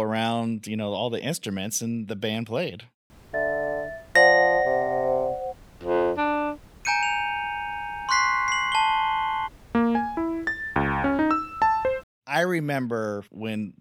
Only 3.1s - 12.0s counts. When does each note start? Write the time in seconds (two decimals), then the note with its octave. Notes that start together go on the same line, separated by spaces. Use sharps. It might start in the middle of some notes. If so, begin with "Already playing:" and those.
3.34 D3 E5 A6
4.15 F3 C5 D5 F#5 A#6
4.66 C3
5.83 F2
6.17 D4
6.85 G#5 A#5 G6 C#7 D#7
7.03 F7
8.09 C6 C#6 F#6 B6 C7
8.48 C7 F#7
8.72 A5 G7
9.75 A#3
9.95 G#5
10.17 E4
10.47 A6
10.76 C#2
11.04 C#4
11.19 D#4
11.31 E6
11.62 A5
11.85 C5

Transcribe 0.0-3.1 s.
around, you know, all the instruments and the band played.